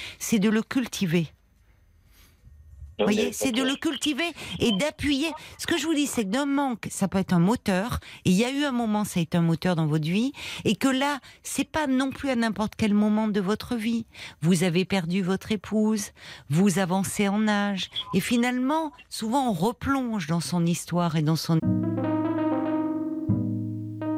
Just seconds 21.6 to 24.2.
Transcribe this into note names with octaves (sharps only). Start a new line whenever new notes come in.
A2 F#3 B3 D#4
E4
C4
D#4
E4
D#4
C4
D#4
A2 G3 B3
D#4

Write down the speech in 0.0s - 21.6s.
c'est de le cultiver. Vous voyez, c'est de le cultiver et d'appuyer. Ce que je vous dis, c'est que d'un manque, ça peut être un moteur. Et il y a eu un moment, ça a été un moteur dans votre vie, et que là, c'est pas non plus à n'importe quel moment de votre vie. Vous avez perdu votre épouse, vous avancez en âge, et finalement, souvent, on replonge dans son histoire et dans son